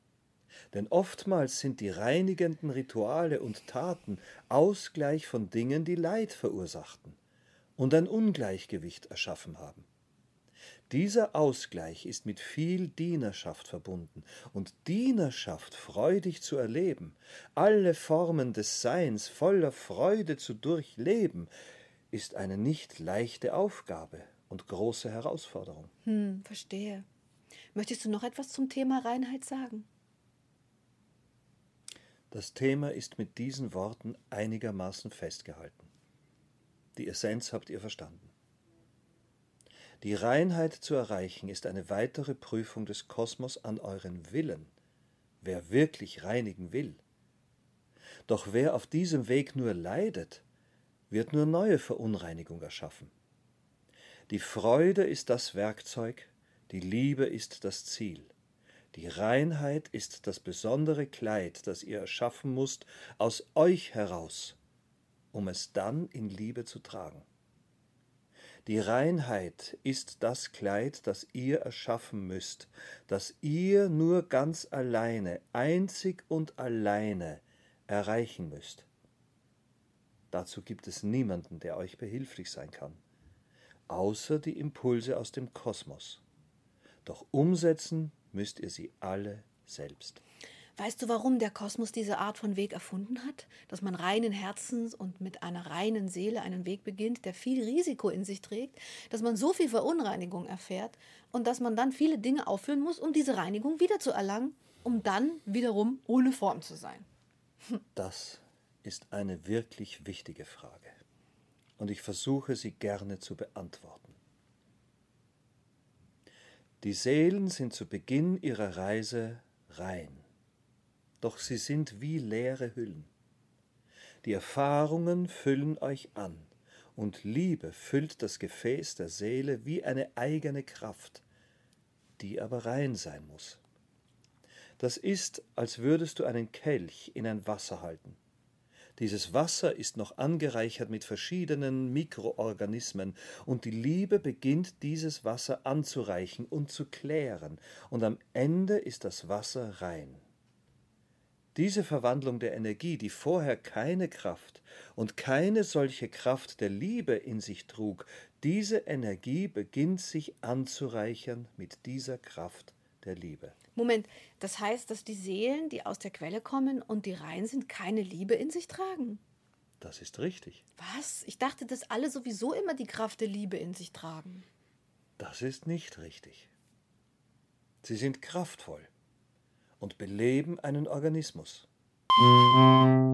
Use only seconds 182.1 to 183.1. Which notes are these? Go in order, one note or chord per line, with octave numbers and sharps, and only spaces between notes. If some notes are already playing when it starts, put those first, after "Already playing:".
Already playing: C6
B2
C3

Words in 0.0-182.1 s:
Denn oftmals sind die reinigenden Rituale und Taten Ausgleich von Dingen, die Leid verursachten und ein Ungleichgewicht erschaffen haben. Dieser Ausgleich ist mit viel Dienerschaft verbunden, und Dienerschaft freudig zu erleben, alle Formen des Seins voller Freude zu durchleben, ist eine nicht leichte Aufgabe und große Herausforderung. Hm, verstehe. Möchtest du noch etwas zum Thema Reinheit sagen? Das Thema ist mit diesen Worten einigermaßen festgehalten. Die Essenz habt ihr verstanden. Die Reinheit zu erreichen ist eine weitere Prüfung des Kosmos an euren Willen, wer wirklich reinigen will. Doch wer auf diesem Weg nur leidet, wird nur neue Verunreinigung erschaffen. Die Freude ist das Werkzeug, die Liebe ist das Ziel. Die Reinheit ist das besondere Kleid, das ihr erschaffen musst, aus euch heraus, um es dann in Liebe zu tragen. Die Reinheit ist das Kleid, das ihr erschaffen müsst, das ihr nur ganz alleine, einzig und alleine erreichen müsst. Dazu gibt es niemanden, der euch behilflich sein kann, außer die Impulse aus dem Kosmos. Doch umsetzen müsst ihr sie alle selbst. Weißt du, warum der Kosmos diese Art von Weg erfunden hat? Dass man reinen Herzens und mit einer reinen Seele einen Weg beginnt, der viel Risiko in sich trägt, dass man so viel Verunreinigung erfährt und dass man dann viele Dinge aufführen muss, um diese Reinigung wiederzuerlangen, um dann wiederum ohne Form zu sein. Das ist eine wirklich wichtige Frage und ich versuche sie gerne zu beantworten. Die Seelen sind zu Beginn ihrer Reise rein, doch sie sind wie leere Hüllen. Die Erfahrungen füllen euch an, und Liebe füllt das Gefäß der Seele wie eine eigene Kraft, die aber rein sein muss. Das ist, als würdest du einen Kelch in ein Wasser halten. Dieses Wasser ist noch angereichert mit verschiedenen Mikroorganismen, und die Liebe beginnt dieses Wasser anzureichen und zu klären, und am Ende ist das Wasser rein. Diese Verwandlung der Energie, die vorher keine Kraft und keine solche Kraft der Liebe in sich trug, diese Energie beginnt sich anzureichern mit dieser Kraft der Liebe. Moment, das heißt, dass die Seelen, die aus der Quelle kommen und die rein sind, keine Liebe in sich tragen? Das ist richtig. Was? Ich dachte, dass alle sowieso immer die Kraft der Liebe in sich tragen. Das ist nicht richtig. Sie sind kraftvoll und beleben einen Organismus,